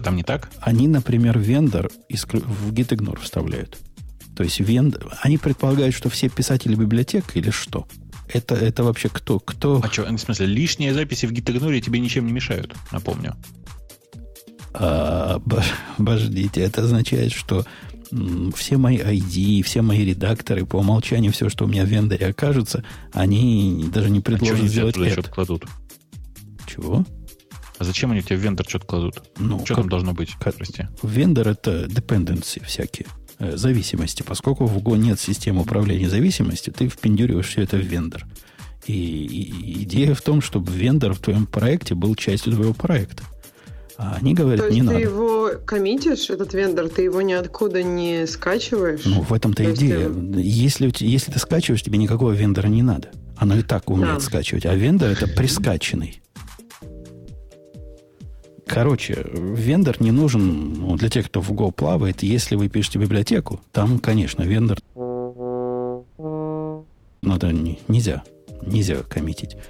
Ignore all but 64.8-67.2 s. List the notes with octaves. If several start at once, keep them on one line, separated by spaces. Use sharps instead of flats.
B2
B2
D#3